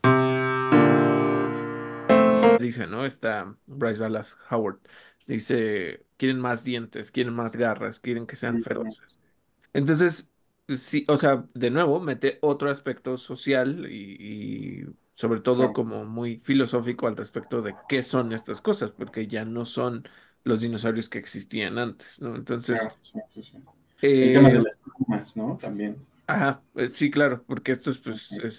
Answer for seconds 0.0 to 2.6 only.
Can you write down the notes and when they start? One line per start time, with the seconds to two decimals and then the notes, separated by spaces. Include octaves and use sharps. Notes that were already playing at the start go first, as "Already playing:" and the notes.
0.04 C3
0.72 A#2 D3
2.09 A3 C4
2.43 A#3